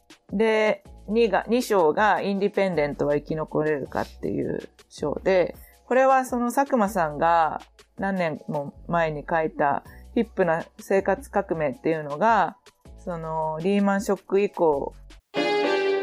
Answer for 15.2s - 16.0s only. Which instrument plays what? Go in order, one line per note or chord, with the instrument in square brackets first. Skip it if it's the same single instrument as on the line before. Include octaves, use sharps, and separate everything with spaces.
[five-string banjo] D#3 B3 D4 F4 [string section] G#4
[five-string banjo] D4 F4 B4 D5 [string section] G4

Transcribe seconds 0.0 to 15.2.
で、2が、2章がインディペンデントは生き残れるかっていう章で、これはその佐久間さんが 何年も前に書いたヒップな生活革命っていうのが、そのリーマンショック以降、